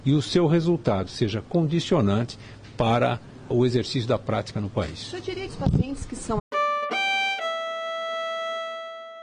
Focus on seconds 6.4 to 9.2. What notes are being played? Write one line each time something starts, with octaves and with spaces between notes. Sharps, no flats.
D5
G5
E5